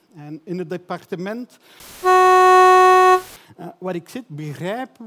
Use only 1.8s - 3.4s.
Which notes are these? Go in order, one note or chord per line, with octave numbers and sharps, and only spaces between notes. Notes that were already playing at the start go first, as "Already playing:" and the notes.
F#4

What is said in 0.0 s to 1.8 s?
En in het departement